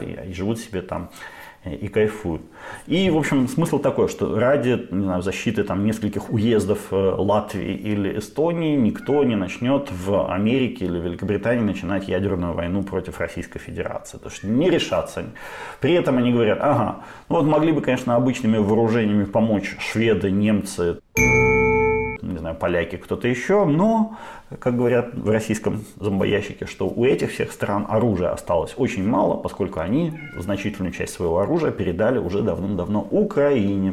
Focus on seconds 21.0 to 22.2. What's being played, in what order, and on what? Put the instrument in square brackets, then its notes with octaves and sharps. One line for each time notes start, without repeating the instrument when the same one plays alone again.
[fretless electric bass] F#1 B2 [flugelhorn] A4 [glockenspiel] C#7 D7